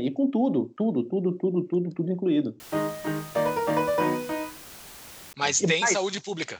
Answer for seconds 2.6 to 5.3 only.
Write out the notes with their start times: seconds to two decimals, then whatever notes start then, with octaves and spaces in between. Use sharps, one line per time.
2.72 D#3 G#3 D#4 D#5
3.04 D#3 G#3 D#4
3.35 D#3 A#3 D#4 D5
3.46 B4
3.56 A#4
3.67 D#3 A#3 D#4 D5
3.77 B4
3.87 D5
3.98 D#3 F#3 B3 D#4 B4
4.29 D#4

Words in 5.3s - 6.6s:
Mas E tem mais- saúde pública.